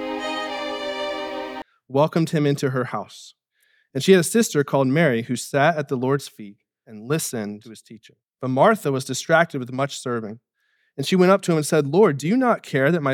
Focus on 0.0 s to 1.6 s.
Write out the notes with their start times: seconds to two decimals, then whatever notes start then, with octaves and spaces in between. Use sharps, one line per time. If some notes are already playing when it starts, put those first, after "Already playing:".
Already playing: C4 D#4 G#4
0.22 D#5
0.52 D5
0.82 C4 D#4 G4